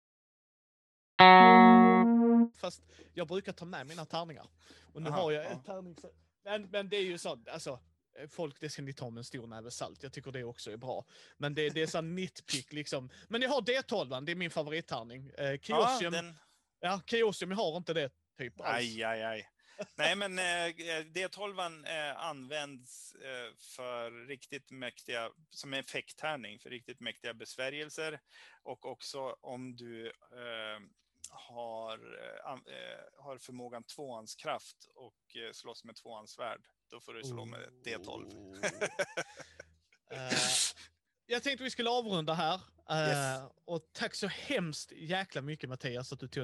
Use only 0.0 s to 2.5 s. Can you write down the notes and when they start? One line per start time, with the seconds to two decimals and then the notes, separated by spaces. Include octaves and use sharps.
1.20 F#3
1.40 A#3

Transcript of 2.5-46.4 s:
fast jag brukar ta med mina tärningar. Och nu Aha, har jag ja. ett tärning. Men, men det är ju så, alltså, folk, det ska ni ta med en stor näve salt. Jag tycker det också är bra. Men det, det är så nitpick liksom. Men jag har D12, det är min favorittärning. Eh, Kiosium, ja, den... ja, Kiosium, jag har inte det typ alls. Aj, aj, aj. Nej, men eh, D12 eh, används eh, för riktigt mäktiga, som effekttärning för riktigt mäktiga besvärjelser. Och också om du eh, har, eh, har förmågan tvåans kraft och eh, slåss med tvåans svärd, då får du slå med D12. jag tänkte vi skulle avrunda här. Yes. Och tack så hemskt jäkla mycket Mattias att du tog